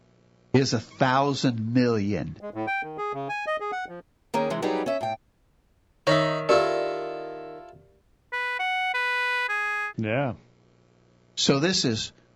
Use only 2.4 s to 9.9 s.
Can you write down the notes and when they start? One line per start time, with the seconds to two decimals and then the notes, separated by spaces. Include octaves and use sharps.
2.41 G#3
2.54 A2
2.67 G5
2.83 D#3
2.98 G#4
3.13 C#3
3.29 G#5
3.47 D#5
3.60 G#4
3.72 F#5
3.89 F3
4.34 D#3 A#3 C#4 G#4
4.50 C3 E3 G#3
4.62 F#3 G3 D#4 G4 G#4 B4
4.86 C#4 E5
5.01 A2 G5
6.07 D#3 D#4 C#5 E5 B5
6.49 E4 F4 G4 A4 A#4 D5
8.33 B4
8.59 F#5
8.94 B4
9.49 G#4